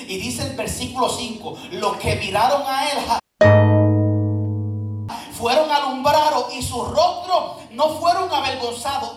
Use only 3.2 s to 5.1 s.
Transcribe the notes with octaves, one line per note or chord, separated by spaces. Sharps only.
G#2 A3 B4 D#5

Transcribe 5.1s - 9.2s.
fueron alumbrados y sus rostros no fueron avergonzados.